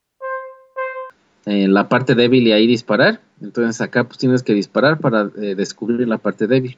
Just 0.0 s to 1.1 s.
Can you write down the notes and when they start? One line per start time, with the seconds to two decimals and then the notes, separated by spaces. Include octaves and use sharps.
0.22 C5
0.77 C5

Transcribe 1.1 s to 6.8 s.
eh, la parte débil y ahí disparar. Entonces acá pues tienes que disparar para eh, descubrir la parte débil.